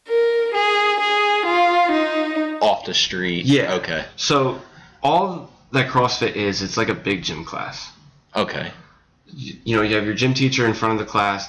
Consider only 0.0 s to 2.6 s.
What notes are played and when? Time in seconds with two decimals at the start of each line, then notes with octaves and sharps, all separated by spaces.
0.09 A#4
0.54 G#4
1.00 G#4
1.46 F4
1.92 D#4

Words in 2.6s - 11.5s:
off the street. Yeah. Okay. So all that CrossFit is, it's like a big gym class. Okay. you you know, you have your gym teacher in front of the class.